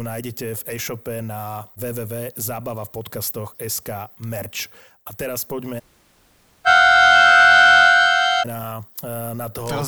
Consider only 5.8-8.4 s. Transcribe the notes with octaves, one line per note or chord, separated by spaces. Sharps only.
F5 F#5 E6 G6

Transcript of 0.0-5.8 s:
nájdete v e-shope na www.zábava v podcastoch SK merch. A teraz poďme